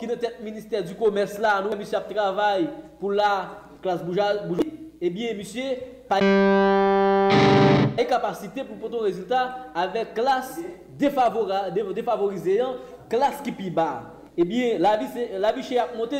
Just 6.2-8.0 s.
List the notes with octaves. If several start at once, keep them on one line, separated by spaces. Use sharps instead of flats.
G3
B2 D3 G#3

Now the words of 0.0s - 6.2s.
qui est tête ministère du commerce là, nous, monsieur, travaille pour la classe bourgeoisie, eh bien, monsieur, pas